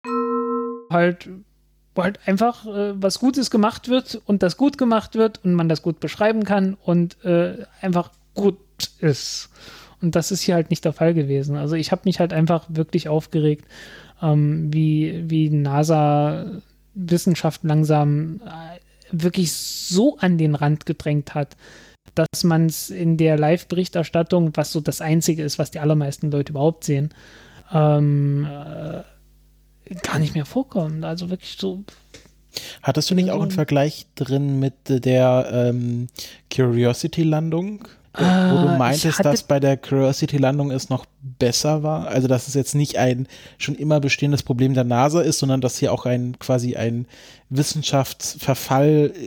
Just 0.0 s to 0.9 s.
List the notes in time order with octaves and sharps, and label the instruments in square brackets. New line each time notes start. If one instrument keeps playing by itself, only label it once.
[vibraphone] B3 A#4 C6 E6